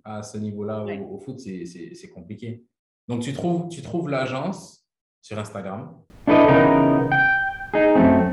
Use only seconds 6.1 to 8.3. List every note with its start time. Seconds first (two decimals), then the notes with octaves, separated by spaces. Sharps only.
6.27 D4 E4 A4 B4 D#5
6.48 C#3 E3 B3 D#4 A#4
7.12 G5
7.74 D#4 G#4
7.96 F#2 A3 C4